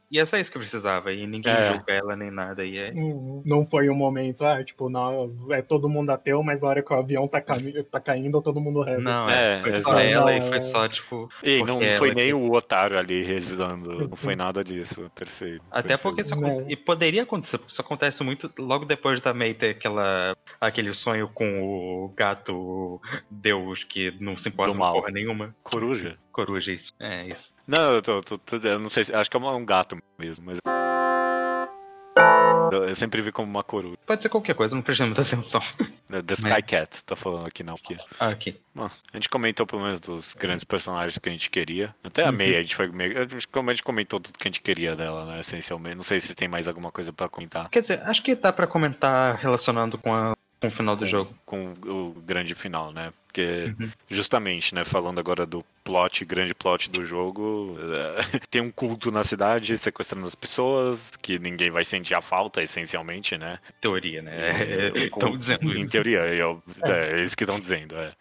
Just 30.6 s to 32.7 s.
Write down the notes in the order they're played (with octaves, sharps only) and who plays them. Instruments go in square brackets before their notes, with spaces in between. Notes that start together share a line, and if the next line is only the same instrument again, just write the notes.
[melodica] C4 F4 [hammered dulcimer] G4
[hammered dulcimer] E3 A3 [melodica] A4 A#5 [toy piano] C5 G#5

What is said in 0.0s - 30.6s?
E é só isso que eu precisava. E ninguém é. julga ela nem nada. E é... Não foi um momento, ah, tipo, não, é todo mundo ateu, mas na hora que o avião tá, ca... tá caindo, todo mundo reza. Não, é, foi só ela e foi só, tipo. E não foi nem que... o otário ali rezando. Não foi nada disso. Perfeito. Até perfeito. porque isso, e poderia acontecer, isso acontece muito logo depois da May ter aquela, aquele sonho com o gato Deus que não se importa com porra nenhuma. Coruja? Coruja, isso. É, isso. Não, eu tô, tô, tô eu não sei, acho que é um gato mesmo, mas